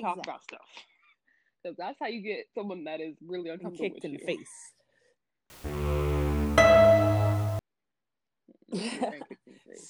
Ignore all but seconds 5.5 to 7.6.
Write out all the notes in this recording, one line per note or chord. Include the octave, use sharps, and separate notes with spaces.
D2
G#2 E5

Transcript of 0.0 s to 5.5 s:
Talk about stuff. Because that's how you get someone that is really uncomfortable kicked in you. Mm-hmm.